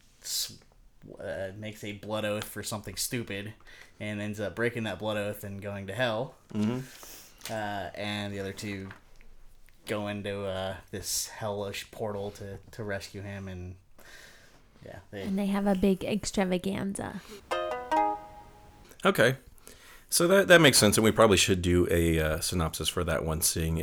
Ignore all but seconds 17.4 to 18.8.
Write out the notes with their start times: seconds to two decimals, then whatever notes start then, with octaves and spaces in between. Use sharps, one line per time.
17.51 F4 C5 D#5
17.71 B3
17.91 D#4 G#4